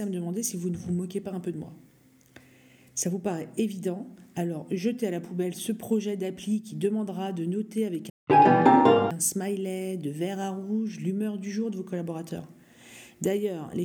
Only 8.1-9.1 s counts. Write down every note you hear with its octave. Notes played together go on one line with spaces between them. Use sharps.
D3 G4 G5 G#5
B2 E3 G3 B3
A#3 C4 D4 F4 G4 A5
G#2 G3 A#4 F5 C6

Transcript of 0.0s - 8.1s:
à me demander si vous ne vous moquez pas un peu de moi. Ça vous paraît évident? Alors jetez à la poubelle ce projet d'appli qui demandera de noter avec